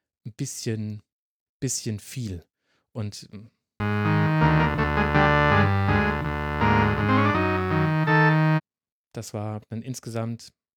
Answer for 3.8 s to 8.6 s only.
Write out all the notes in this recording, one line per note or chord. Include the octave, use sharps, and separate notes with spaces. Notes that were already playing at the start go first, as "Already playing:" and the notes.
Already playing: G#2
D#3
D2 A#3
A#3
D2 A3
G#3
D3 G3
G2 G#3
D2 G#3
D2
G#2 A#3
G#2
C4
C#4
D4
F#2 D#4
D#3
D#3 A4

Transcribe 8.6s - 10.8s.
das war dann insgesamt